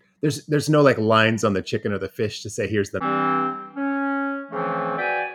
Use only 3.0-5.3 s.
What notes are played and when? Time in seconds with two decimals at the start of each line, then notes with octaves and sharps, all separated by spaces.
3.01 G2 E3 G3 C4
3.76 C#4
4.50 C#3 E3 F3 A3 C4
4.98 F#4 B4 D5 G5 G#5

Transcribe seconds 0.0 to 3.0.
There's there's no like lines on the chicken or the fish to say here's the